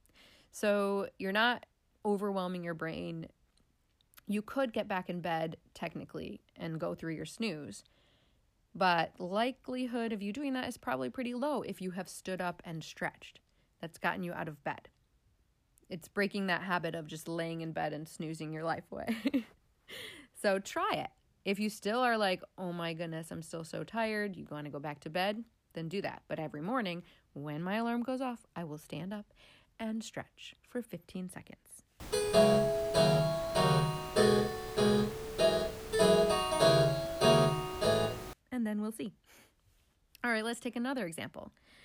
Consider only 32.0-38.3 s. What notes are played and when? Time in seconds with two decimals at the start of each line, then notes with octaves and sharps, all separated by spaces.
32.13 G#4 B4
32.33 C#2 C#3 F#3 E4 G#4
32.94 D#2 C#3 F#3 C#4 E4
33.55 D#2 C#3 F#3 D#4 F#4
34.16 C#2 B2 G#3 F#4 A4
34.77 C#2 B2 G#3
35.39 F#2 E3 G#3
35.93 A4
35.99 F#2 E3 G#3 E4 G#4
36.30 D#4 F#4
36.52 D#4
36.60 D#2 C#3 E3 G#3 C#4 E4
37.21 D#2 C#3 E3 G#3 D#4 F#4
37.82 A2 E3 G#3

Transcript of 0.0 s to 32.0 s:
So you're not overwhelming your brain. You could get back in bed technically and go through your snooze, but likelihood of you doing that is probably pretty low if you have stood up and stretched. That's gotten you out of bed. It's breaking that habit of just laying in bed and snoozing your life away. so try it. If you still are like, oh my goodness, I'm still so tired, you want to go back to bed, then do that. But every morning, when my alarm goes off, I will stand up and stretch for 15 seconds.